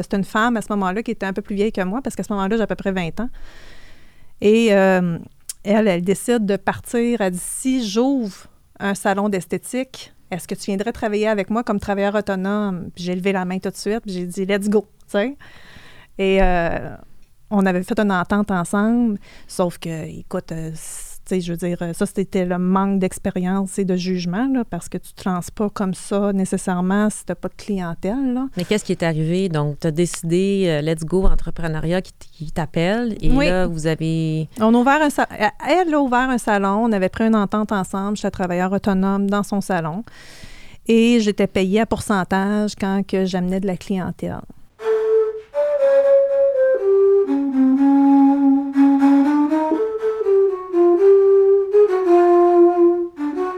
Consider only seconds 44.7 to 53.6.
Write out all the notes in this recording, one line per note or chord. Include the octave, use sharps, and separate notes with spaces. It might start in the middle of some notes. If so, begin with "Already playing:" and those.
A4
D5
C#5
C#5
C#5
C5
G4
C#4
C4
C#4
C#4
C#4
D4
D#4
A4
A4
G4
F#4
F4
G4
G#4
F#4
F4
D4
F#4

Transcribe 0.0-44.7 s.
c'était une femme à ce moment-là qui était un peu plus vieille que moi parce qu'à ce moment-là, j'ai à peu près 20 ans. Et euh, elle, elle décide de partir. Elle dit si j'ouvre un salon d'esthétique, est-ce que tu viendrais travailler avec moi comme travailleur autonome? J'ai levé la main tout de suite, j'ai dit let's go. Et euh, on avait fait une entente ensemble, sauf que, écoute, euh, je veux dire, euh, ça, c'était le manque d'expérience et de jugement, là, parce que tu te lances pas comme ça nécessairement si t'as pas de clientèle, là. Mais qu'est-ce qui est arrivé? Donc, tu as décidé, euh, Let's Go Entrepreneuriat qui, t'appelle. Et Oui. là, vous avez. On a ouvert un sa- Elle a ouvert un salon. On avait pris une entente ensemble. J'étais travailleur autonome dans son salon. Et j'étais payée à pourcentage quand que j'amenais de la clientèle.